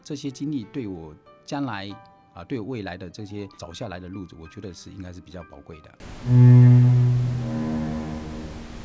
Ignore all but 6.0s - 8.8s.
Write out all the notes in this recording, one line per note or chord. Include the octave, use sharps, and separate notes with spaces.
B2
D#2